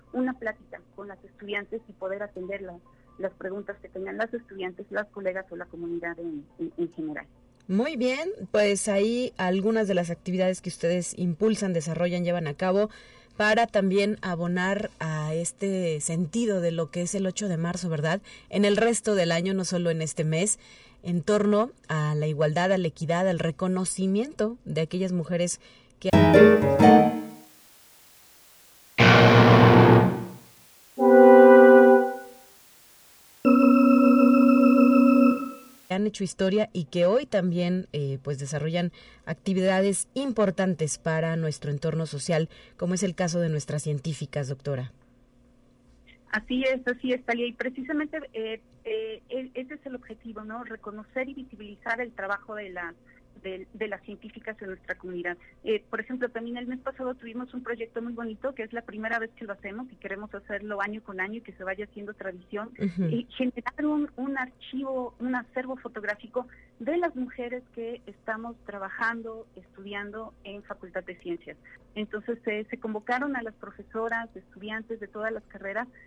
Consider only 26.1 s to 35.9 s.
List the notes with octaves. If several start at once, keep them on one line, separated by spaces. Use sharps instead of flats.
E3 G#3 D#4 E5
A3 G#4 A#4 D5
C#3
D#3 A3 A#3 A4 D#5 F#5
B1 A#2
B3 C4 G4 B4
B3 C#4 E6